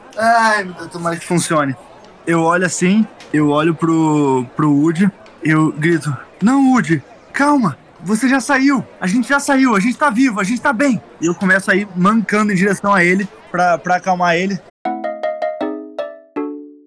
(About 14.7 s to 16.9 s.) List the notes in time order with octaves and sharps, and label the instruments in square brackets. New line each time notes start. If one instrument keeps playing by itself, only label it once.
[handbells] A3 C4 E4 E5 F#5
D#5 F5
D#5 F5
D#5 F5
C4 D#4 G#4 D5 E5
D5 E5
D4 F#4 A4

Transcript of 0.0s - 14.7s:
Ai, meu Deus, tomara que funcione. Eu olho assim, eu olho pro, pro Woody, eu grito: Não, Woody, calma, você já saiu, a gente já saiu, a gente tá vivo, a gente tá bem. E eu começo a ir mancando em direção a ele, pra, pra acalmar ele.